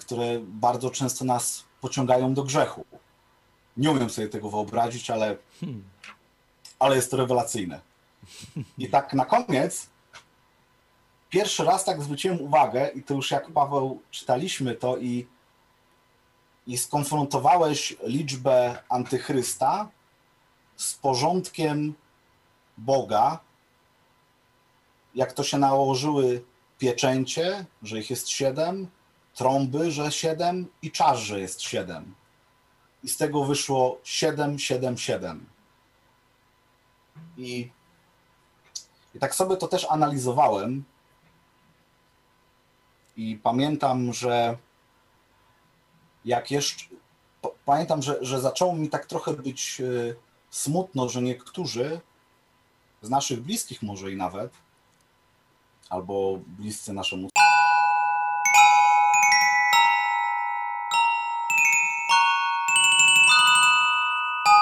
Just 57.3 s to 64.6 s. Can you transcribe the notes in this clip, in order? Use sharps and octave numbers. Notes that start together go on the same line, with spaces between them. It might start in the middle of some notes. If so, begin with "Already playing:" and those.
G#5 B5 F#6 E7
C#7
G#5 B5 E6 D#7
D#7
C#7
B6
C#7
A#5 E6
A#5 E6
E7
D#7
C#7
D#7
A#5 C#6 F#6
E7
F#7
E7
F#7
E7
F#7
E7
F#7
B5 D#6 F#6 E7
F#7
E7
F#7
E7
G#5 D#6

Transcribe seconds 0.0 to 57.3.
które bardzo często nas pociągają do grzechu. Nie umiem sobie tego wyobrazić, ale, hmm. ale jest to rewelacyjne. I tak na koniec, pierwszy raz tak zwróciłem uwagę, i to już jak Paweł czytaliśmy to i, i skonfrontowałeś liczbę antychrysta z porządkiem Boga, jak to się nałożyły pieczęcie, że ich jest siedem, trąby, że siedem i czas, że jest siedem. I z tego wyszło siedem, siedem, siedem. I, I tak sobie to też analizowałem. I pamiętam, że jak jeszcze. Pamiętam, że, że zaczęło mi tak trochę być y, smutno, że niektórzy z naszych bliskich, może i nawet, albo bliscy naszemu